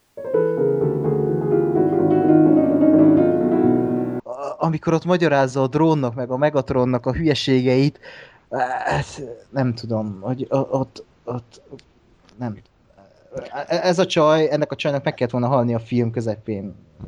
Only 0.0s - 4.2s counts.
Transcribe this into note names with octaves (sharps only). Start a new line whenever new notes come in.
C#5
C5
E3 A4 B4
C#3 G#4 A#4
D2 G4 A4
D2 F#4 G#4
E3
G#4
E3 F4 G4
G#1 E4 F#4
F4 G4
G#1
E4 F#4
D#3
D#4 F4
G#1 C#4
D#4
D4
G#1
C#4 D#4
G#1
D4 E4
B1 D#4 F4
B1
E4 F#4
B2
B2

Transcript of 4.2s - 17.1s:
amikor ott magyarázza a drónnak, meg a Megatronnak a hülyeségeit, hát nem tudom, hogy ott, ott nem ez a csaj, ennek a csajnak meg kellett volna halni a film közepén